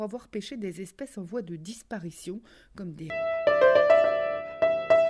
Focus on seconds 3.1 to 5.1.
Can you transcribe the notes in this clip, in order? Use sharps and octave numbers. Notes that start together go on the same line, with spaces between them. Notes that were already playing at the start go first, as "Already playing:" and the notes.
Already playing: E5
D5
C5
D5
E5
E5
E5
E5